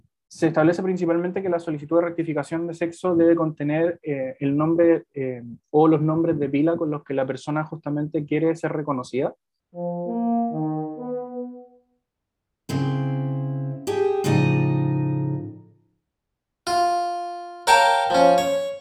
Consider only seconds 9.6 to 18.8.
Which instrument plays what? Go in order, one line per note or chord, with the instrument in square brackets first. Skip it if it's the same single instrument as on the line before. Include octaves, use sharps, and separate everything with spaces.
[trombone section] F3
A#3
D#3
B3
[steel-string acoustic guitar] C#3 C4 E4
G4 G#4 G5 A5
A2 C#3 F3 D#4 D5 D#5
[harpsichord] F4
A#4 C#5 F5 G5 A5
F3 C#4
C#5